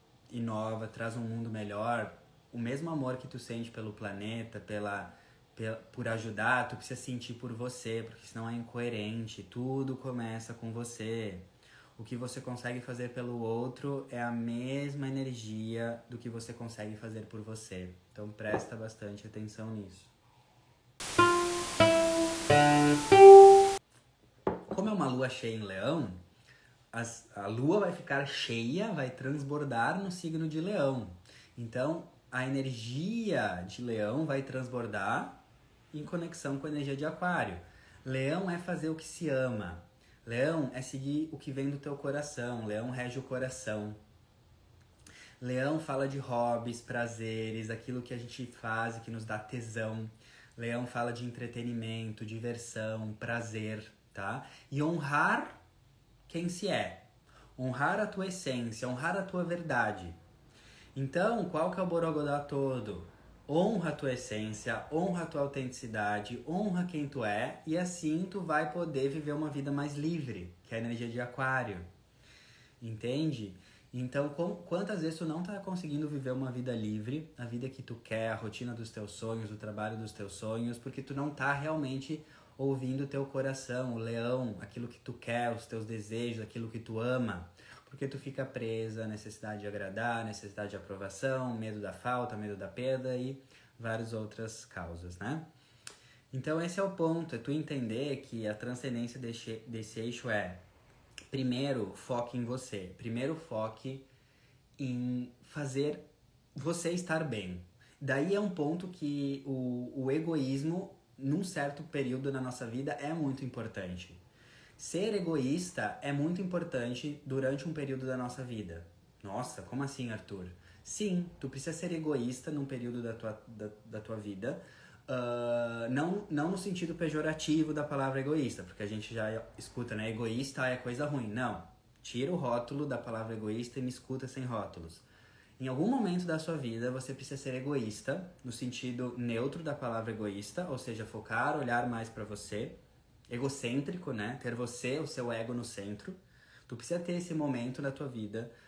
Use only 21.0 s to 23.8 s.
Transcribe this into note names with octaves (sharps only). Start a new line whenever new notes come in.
F4
E4
D3
G4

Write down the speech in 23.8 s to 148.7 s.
Como é uma lua cheia em leão, as, a lua vai ficar cheia, vai transbordar no signo de leão. Então, a energia de leão vai transbordar em conexão com a energia de aquário. Leão é fazer o que se ama. Leão é seguir o que vem do teu coração. Leão rege o coração. Leão fala de hobbies, prazeres, aquilo que a gente faz que nos dá tesão. Leão fala de entretenimento, diversão, prazer, tá? E honrar quem se é. Honrar a tua essência, honrar a tua verdade. Então, qual que é o borogodó todo? Honra a tua essência, honra a tua autenticidade, honra quem tu é e assim tu vai poder viver uma vida mais livre, que é a energia de aquário. Entende? Então, com, quantas vezes tu não tá conseguindo viver uma vida livre, a vida que tu quer, a rotina dos teus sonhos, o trabalho dos teus sonhos, porque tu não tá realmente ouvindo o teu coração, o leão, aquilo que tu quer, os teus desejos, aquilo que tu ama. Porque tu fica presa, necessidade de agradar, necessidade de aprovação, medo da falta, medo da perda e várias outras causas, né? Então esse é o ponto, é tu entender que a transcendência desse, desse eixo é primeiro foque em você, primeiro foque em fazer você estar bem. Daí é um ponto que o, o egoísmo, num certo período na nossa vida, é muito importante. Ser egoísta é muito importante durante um período da nossa vida. Nossa, como assim, Arthur? Sim, tu precisa ser egoísta num período da tua, da, da tua vida, Uh, não, não no sentido pejorativo da palavra egoísta, porque a gente já escuta, né? Egoísta é coisa ruim. Não. Tira o rótulo da palavra egoísta e me escuta sem rótulos. Em algum momento da sua vida você precisa ser egoísta, no sentido neutro da palavra egoísta, ou seja, focar, olhar mais para você, egocêntrico, né? Ter você, o seu ego no centro. Tu precisa ter esse momento na tua vida